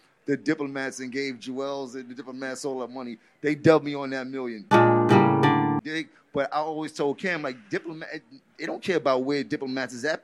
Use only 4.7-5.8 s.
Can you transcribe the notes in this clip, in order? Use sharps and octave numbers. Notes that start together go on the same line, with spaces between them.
A#2 G#3 D4
A2 C#3 G3 A#3
D3 D5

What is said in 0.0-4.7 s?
the diplomats and gave Juelz and the diplomats all that money. They dubbed me on that million.